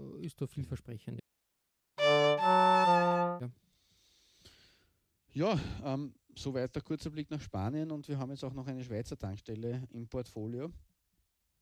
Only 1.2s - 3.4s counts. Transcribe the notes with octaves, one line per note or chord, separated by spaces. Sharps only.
D3 D5
F#3 A5
F3